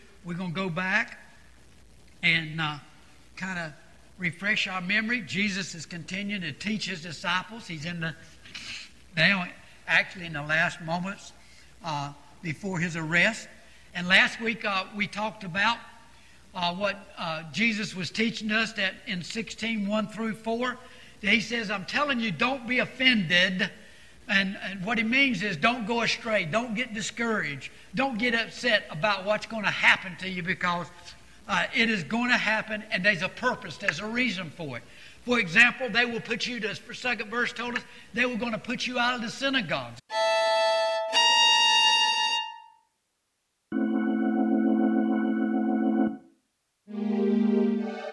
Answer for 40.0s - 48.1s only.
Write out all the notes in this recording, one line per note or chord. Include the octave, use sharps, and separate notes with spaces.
E5 A5
A5 A#5
A3 C4 C#4 E4 F#5
G#3 A#3 G4
A4 D5 D#5 F#5 G5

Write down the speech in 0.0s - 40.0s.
we're going to go back and uh, kind of refresh our memory. Jesus is continuing to teach his disciples. He's in the now, actually, in the last moments uh, before his arrest. And last week uh, we talked about uh, what uh, Jesus was teaching us that in 16, 1 through 4. He says, I'm telling you, don't be offended. And, and what he means is don't go astray. Don't get discouraged. Don't get upset about what's going to happen to you because uh, it is going to happen and there's a purpose, there's a reason for it. For example, they will put you, the second verse told us, they were going to put you out of the synagogues,